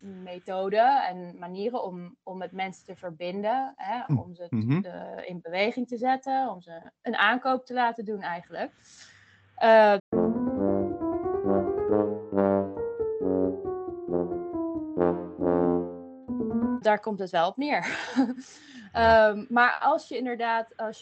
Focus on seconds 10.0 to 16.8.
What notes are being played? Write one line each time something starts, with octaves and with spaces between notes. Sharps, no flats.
F2 A3
A#3
B3
C4
G2 D4
F4
F4
F4
E4
F4
F#4
G4
G2 F#4
F4
G4
G#4
G#2 A4
G2
A#4
A4
F#2 G#4
G4
F#4
F4
F2 F#4
F4
E4
D#4
F2
F2 C#4
C4
B3
A3
A#3
B3